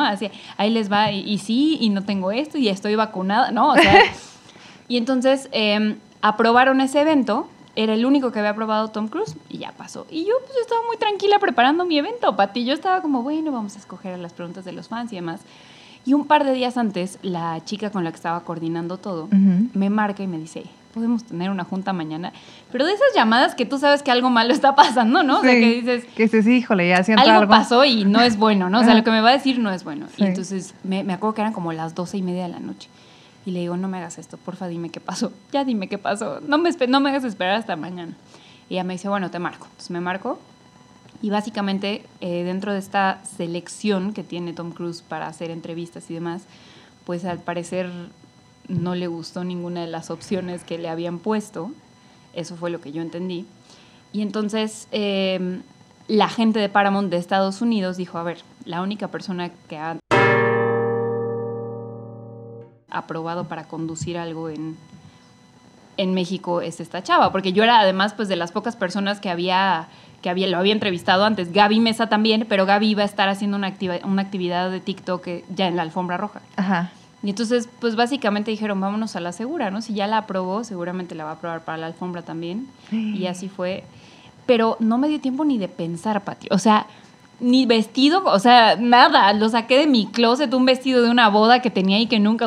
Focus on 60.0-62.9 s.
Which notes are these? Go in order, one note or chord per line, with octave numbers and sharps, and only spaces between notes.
A#2 C#3 G3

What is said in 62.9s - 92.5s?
aprobado para conducir algo en, en México es esta chava, porque yo era además pues de las pocas personas que había que había, lo había entrevistado antes, Gaby Mesa también, pero Gaby iba a estar haciendo una, una actividad de TikTok eh, ya en la alfombra roja. Ajá. Y entonces, pues básicamente dijeron, vámonos a la segura, ¿no? Si ya la aprobó, seguramente la va a aprobar para la alfombra también. Y así fue. Pero no me dio tiempo ni de pensar, Pati. O sea, ni vestido, o sea, nada. Lo saqué de mi closet, un vestido de una boda que tenía y que nunca